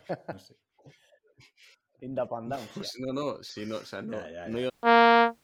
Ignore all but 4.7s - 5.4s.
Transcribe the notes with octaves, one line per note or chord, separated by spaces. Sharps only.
A#3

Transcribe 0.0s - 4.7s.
No sé. Independencia. Pues no, no, sí, no, o sea, no, Ya, ya, no, ya.